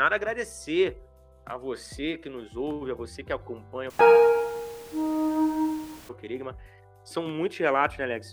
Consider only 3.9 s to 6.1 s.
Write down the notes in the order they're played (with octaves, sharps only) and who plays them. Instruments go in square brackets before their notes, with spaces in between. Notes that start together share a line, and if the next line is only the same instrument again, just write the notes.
[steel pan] A#4 G#5
[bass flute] D#4